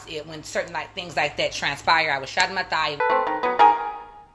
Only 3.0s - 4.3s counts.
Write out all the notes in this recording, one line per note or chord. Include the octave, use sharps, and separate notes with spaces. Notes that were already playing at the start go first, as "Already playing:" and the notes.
Already playing: A4 B4
A3 C4
D#3
F#3 B3
D#3 G#4 A#4